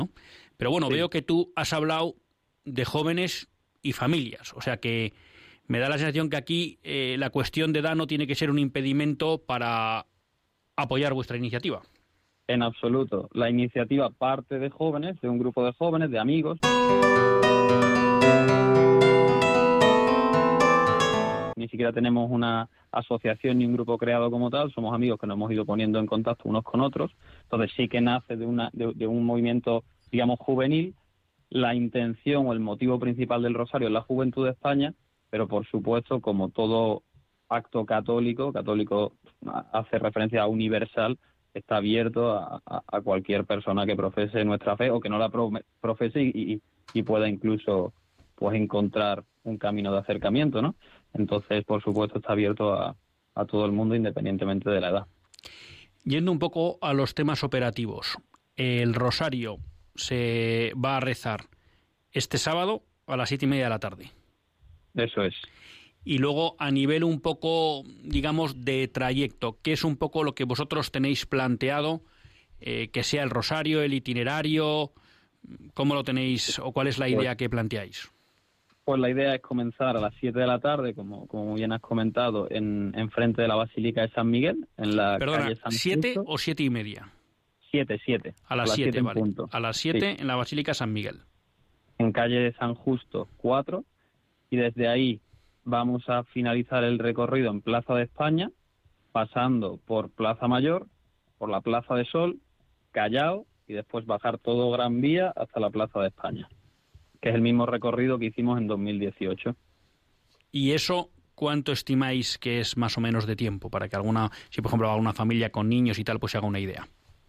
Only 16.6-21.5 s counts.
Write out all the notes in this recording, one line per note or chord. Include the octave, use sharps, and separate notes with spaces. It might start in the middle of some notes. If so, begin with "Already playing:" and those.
B3 C#5
G3
D5
B2
B3 D#5
B2
D5
B3
C3 E5
G3
E3
E3 F5
B3
E5
B3
A3 D#5
C4
E3
C4 D5
A2
C#5
A3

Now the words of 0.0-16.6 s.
¿no? Pero bueno, veo que tú has hablado de jóvenes y familias, o sea que me da la sensación que aquí eh, la cuestión de edad no tiene que ser un impedimento para apoyar vuestra iniciativa. En absoluto. La iniciativa parte de jóvenes, de un grupo de jóvenes, de amigos.